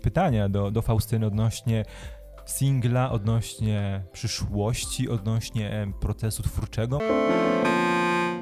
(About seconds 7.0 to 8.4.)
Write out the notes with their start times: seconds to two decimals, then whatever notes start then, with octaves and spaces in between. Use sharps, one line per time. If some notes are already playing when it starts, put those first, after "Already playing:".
Already playing: A3
7.09 C4 D4
7.27 F3 C#4 D#4
7.44 B3 C#4
7.62 F3 A#3 C4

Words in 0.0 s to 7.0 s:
pytania do, do Faustyny odnośnie singla, odnośnie przyszłości, odnośnie procesu twórczego